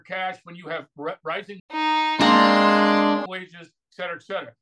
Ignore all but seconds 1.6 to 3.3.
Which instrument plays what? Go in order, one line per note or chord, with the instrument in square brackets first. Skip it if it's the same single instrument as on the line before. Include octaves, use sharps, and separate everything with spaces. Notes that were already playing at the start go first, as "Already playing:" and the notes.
[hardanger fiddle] D#4
[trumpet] G#3 [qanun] A#3 C4 A#5 [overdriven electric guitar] D4 [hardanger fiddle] C6